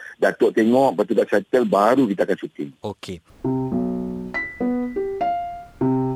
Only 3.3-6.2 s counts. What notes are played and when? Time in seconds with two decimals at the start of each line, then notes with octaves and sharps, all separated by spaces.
3.44 C3
3.72 B1
4.34 B6
4.60 B3
4.96 G4
5.21 F5
5.81 C3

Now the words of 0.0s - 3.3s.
Datuk tengok lepas tu dah settle baru kita akan syuting Okey.